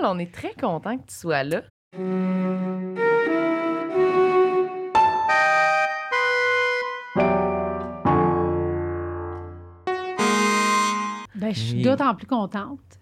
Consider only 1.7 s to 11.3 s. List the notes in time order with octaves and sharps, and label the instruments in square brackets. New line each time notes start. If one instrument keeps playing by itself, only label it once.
[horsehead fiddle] F#3
A#4
E4
F#4
[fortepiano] A5
[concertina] D#5 G5
B4 C6
[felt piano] E2 F#3 G4 D5 E5 D7
F2 D3 G#5 C#6
[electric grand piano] F#4
[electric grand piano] G#3 A#3 [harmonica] D#4 C6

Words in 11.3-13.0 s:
Ben, je suis Oui. d'autant plus contente,